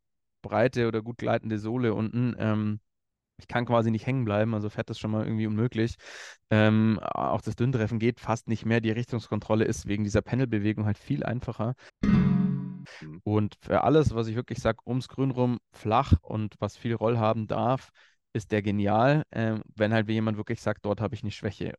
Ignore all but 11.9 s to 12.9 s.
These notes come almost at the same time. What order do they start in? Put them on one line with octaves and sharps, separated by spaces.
G#3 F#3 C#3